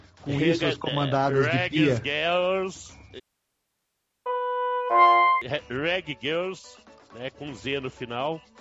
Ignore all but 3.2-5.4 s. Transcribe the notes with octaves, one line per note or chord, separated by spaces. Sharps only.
B4
A#2 C6